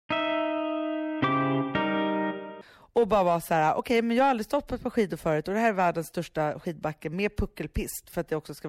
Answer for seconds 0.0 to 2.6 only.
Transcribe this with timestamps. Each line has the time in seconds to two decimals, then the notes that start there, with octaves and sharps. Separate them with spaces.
0.10 D#4 E5
1.22 C#3 E4 G4 C5 D6
1.75 G3 D#4 A#4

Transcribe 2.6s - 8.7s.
och bara vara så här, okej men jag har aldrig stått på ett par skidor förut och det här är världens största skidbacke med puckelpist för att det också ska